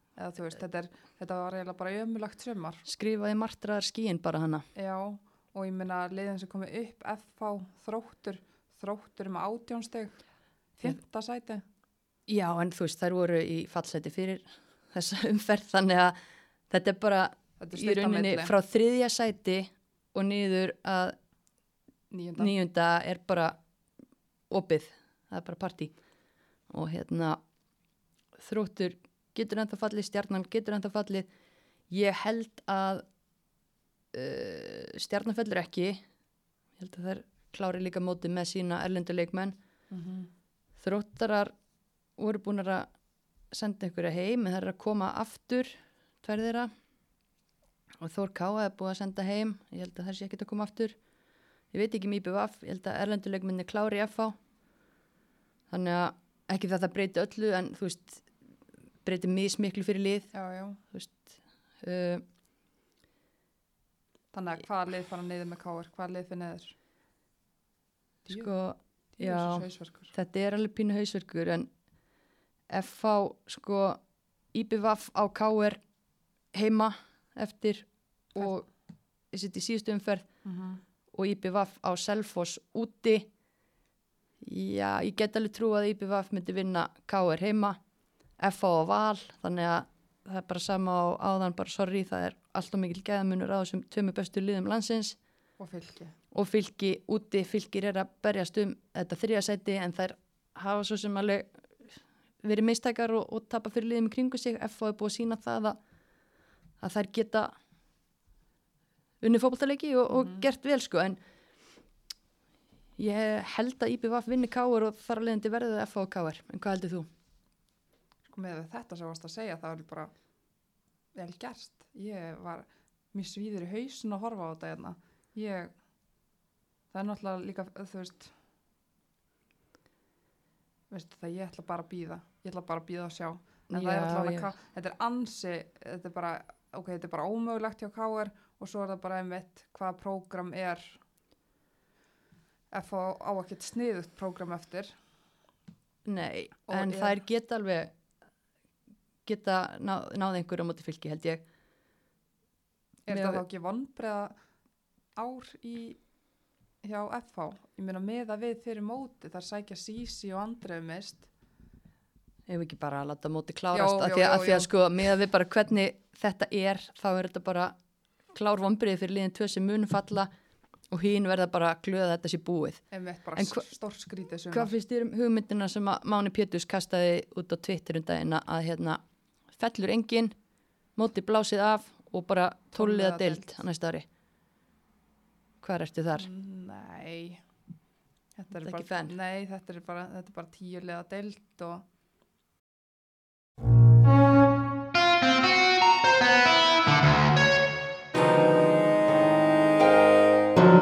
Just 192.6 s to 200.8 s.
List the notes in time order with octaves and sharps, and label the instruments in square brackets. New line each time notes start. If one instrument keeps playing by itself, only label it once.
[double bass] A#1
C#4
[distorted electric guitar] F4
C4
F#4
A#5
C5
B3
E4
D3
D2
C#5
[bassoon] B2 [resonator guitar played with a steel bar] D3 D#3 F3 [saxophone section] G#3 C4 D#4
[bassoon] A2 [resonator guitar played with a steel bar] D#3
[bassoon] G#2 [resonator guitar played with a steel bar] A#4 F5 G5
[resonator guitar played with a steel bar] D3 [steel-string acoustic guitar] F3 F#3